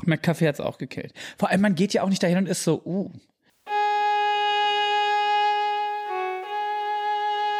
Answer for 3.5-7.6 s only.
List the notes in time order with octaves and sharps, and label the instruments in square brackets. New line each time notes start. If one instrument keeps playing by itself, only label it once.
[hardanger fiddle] G#4
F#4
G#4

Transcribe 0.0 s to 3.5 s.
McCafe hat's auch gekillt. Vor allem, man geht ja auch nicht dahin und ist so, uh,